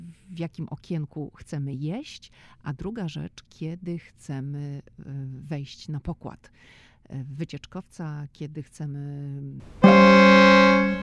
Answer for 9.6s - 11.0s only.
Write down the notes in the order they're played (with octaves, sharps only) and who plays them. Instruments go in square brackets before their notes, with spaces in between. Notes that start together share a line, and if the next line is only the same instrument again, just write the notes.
[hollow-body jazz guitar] G3 F5 [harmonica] C#4 C5